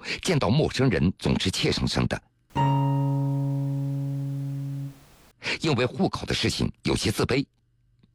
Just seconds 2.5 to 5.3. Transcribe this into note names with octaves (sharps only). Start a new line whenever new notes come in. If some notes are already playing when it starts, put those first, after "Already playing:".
C#3 A#5